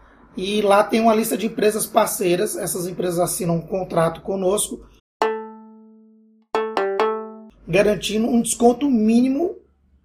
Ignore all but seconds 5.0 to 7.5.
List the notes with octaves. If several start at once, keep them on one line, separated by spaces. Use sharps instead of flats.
A3
A3
G3
A3